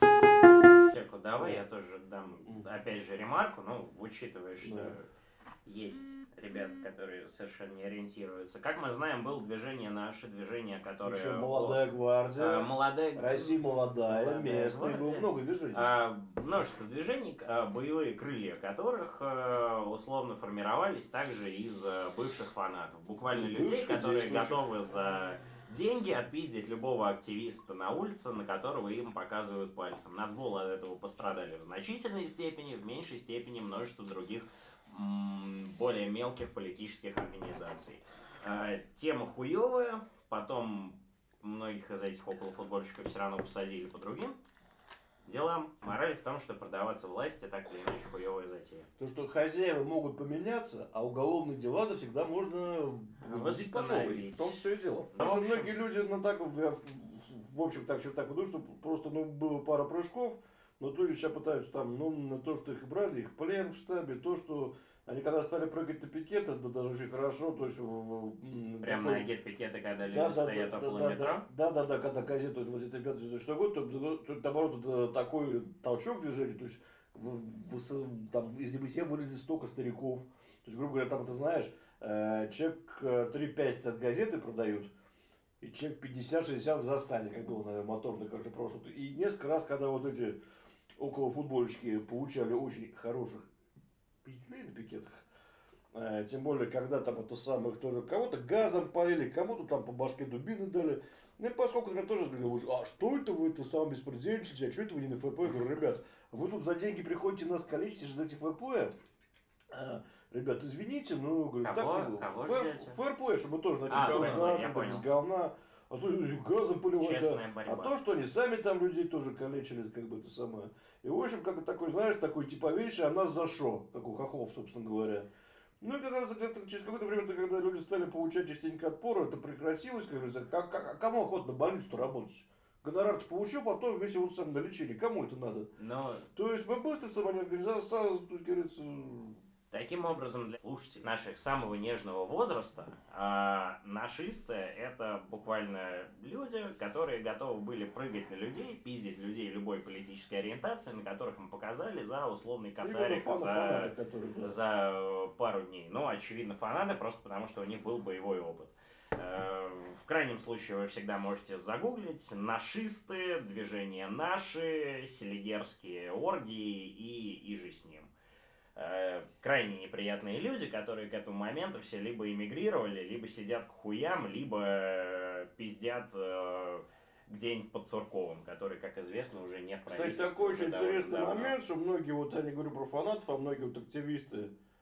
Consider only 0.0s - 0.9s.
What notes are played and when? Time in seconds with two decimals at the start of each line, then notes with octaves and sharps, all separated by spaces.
0.02 G#4
0.23 G#4
0.43 F4
0.64 F4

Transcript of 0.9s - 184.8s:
Секу, давай Да. я тоже дам, опять же, ремарку, ну, учитывая, что Да. Есть ребята, которые совершенно не ориентируются. Как мы знаем, было движение наше, движение, которое... Еще молодая гвардия, А, молодая... Россия молодая, Молодая местная, было много движений. А, множество движений, а, боевые крылья которых а, условно формировались также из а, бывших фанатов. Буквально людей, Бывших которые действующих. готовы за деньги отпиздить любого активиста на улице, на которого им показывают пальцем. Нацболы от этого пострадали в значительной степени, в меньшей степени множество других более мелких политических организаций. А, Тема хуевая, потом многих из этих околофутбольщиков все равно посадили по другим делам. Мораль в том, что продаваться власти так или иначе хуевая затея. То, что хозяева могут поменяться, а уголовные дела завсегда можно возить по новой. В том все и дело. Ну, Потому что многие люди, ну так, в, в, общем, так, так думают, что просто ну, было пара прыжков, но тут сейчас пытаются там, ну, на то, что их брали, их в плен в штабе, то, что они когда стали прыгать на пикеты, да даже очень хорошо, то есть... Прямо такой... на гель-пикеты, когда люди да, стоят да, около да, метро? Да, да, да, да, когда газету это 85 год, то, то, то, наоборот, это такой толчок движения, то есть в, в, там из небытия вылезли столько стариков. То есть, грубо говоря, там, ты знаешь, э, человек 3-5 от газеты продают, и человек 50-60 в застане, как было, наверное, моторный как-то прошлый. И несколько раз, когда вот эти около футбольщики получали очень хороших пиздюлей на пикетах. А, тем более, когда там это самых тоже кого-то газом полили, кому-то там по башке дубины дали. Ну и поскольку меня тоже говорили, а что это вы это сам беспредельничаете, а что это вы не на ФП? Я говорю, ребят, вы тут за деньги приходите нас количество за эти ФП, а, ребят, извините, ну, говорю, так не было. Фэр, фэрплей, чтобы тоже, значит, а, говна, без говна а то газом поливать, да. Борьба. А то, что они сами там людей тоже калечили, как бы это самое. И в общем, как такой, знаешь, такой типовейший, а нас за шо, как у хохлов, собственно говоря. Ну и как раз через какое-то время, когда люди стали получать частенько отпор, это прекратилось, как говорится, как, как, а кому охота на больницу работать? Гонорар ты получил, потом весь его сам на лечение. Кому это надо? Но... То есть мы быстро организация, то есть, говорится, Таким образом, для слушателей наших самого нежного возраста, а, нашисты— это буквально люди, которые готовы были прыгать на людей, пиздить людей любой политической ориентации, на которых мы показали за условный косарик фан, за, фанаты, которые, да. за пару дней. Ну, очевидно, фанаты, просто потому что у них был боевой опыт. Э, в крайнем случае вы всегда можете загуглить нашисты, движение наши, селигерские оргии и, и же с ним. Э, крайне неприятные люди, которые к этому моменту все либо эмигрировали, либо сидят к хуям, либо э, пиздят э, где-нибудь под Сурковым, который, как известно, уже не в Кстати, такой очень интересный давно. момент, что многие, вот я не говорю про фанатов, а многие вот активисты,